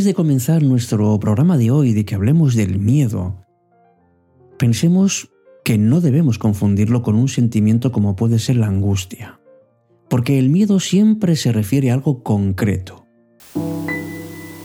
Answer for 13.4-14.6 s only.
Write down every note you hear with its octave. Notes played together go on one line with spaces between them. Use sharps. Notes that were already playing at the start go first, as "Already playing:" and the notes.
G2 E3
B6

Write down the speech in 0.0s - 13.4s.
de comenzar nuestro programa de hoy, de que hablemos del miedo, pensemos que no debemos confundirlo con un sentimiento como puede ser la angustia, porque el miedo siempre se refiere a algo concreto.